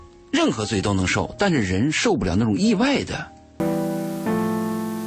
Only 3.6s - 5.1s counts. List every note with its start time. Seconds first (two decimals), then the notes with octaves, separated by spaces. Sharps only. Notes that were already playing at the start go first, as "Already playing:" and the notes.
Already playing: E3 G3 B3
4.26 A2 F3 A3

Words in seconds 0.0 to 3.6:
任何罪都能受，但是人受不了那种意外的